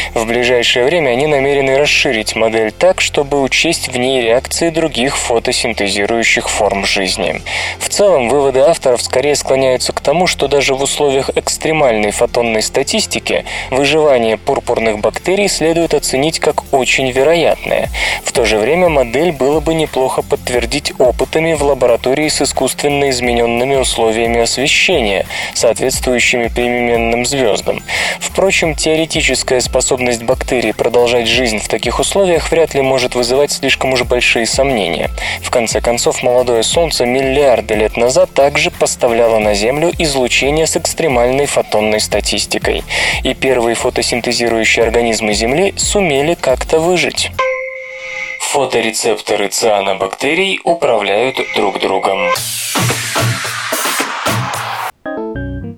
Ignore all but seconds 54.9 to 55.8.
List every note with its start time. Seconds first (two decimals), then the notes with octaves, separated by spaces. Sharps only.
55.06 C#4 D#4 C5 D#5 G5 G#6
55.17 A3 E4 A4
55.35 B1 F#2 F#3 C#4 G6
55.61 G2 E3 A#3